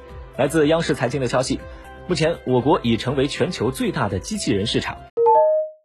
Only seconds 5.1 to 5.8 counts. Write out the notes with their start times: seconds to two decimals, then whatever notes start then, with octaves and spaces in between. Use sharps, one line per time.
5.17 A#4
5.26 A5
5.35 D#5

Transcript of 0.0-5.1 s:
来自央视财经的消息，目前我国已成为全球最大的机器人市场。